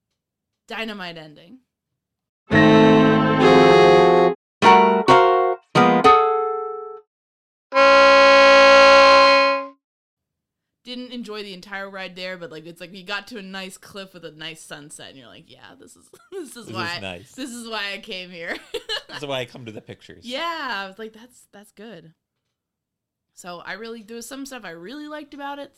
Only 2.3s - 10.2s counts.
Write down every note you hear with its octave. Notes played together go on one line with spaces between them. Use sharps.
G#1 D#3 A3 C4 A4 A#6
F3 F#4 G#4
G3 A3 F#4 A#4 F#5
F#4 A#4 C5 E5 F5
F3 G#3 A#3 B3
G#4 A4 F#5
C#4 C6